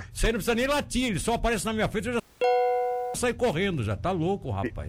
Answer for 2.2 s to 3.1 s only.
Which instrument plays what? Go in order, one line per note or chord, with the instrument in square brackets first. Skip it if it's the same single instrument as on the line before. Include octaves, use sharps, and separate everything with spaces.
[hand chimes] B4 F#5